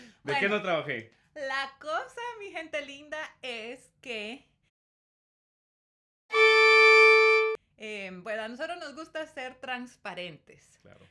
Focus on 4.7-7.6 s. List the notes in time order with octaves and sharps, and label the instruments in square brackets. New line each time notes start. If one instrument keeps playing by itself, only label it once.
[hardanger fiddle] A4 D6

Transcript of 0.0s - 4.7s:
De, qué no trabajé? La cosa, mi gente linda, es que,